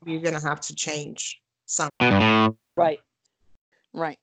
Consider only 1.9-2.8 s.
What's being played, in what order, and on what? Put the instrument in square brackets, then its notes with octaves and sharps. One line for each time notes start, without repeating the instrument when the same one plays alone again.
[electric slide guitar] B2
G2
A2